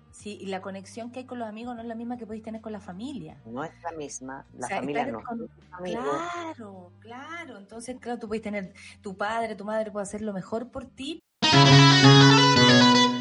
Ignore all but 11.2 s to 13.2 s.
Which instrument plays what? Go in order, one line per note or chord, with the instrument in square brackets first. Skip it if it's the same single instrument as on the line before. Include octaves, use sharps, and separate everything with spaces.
[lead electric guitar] D#4
[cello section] C#3 [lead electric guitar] E4
[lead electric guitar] E4
F#4
E4
F#4
[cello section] C#3 [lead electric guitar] G#4
[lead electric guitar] B4
A4
B4
[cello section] B2 [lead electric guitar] B4
[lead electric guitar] C#5
B4
B4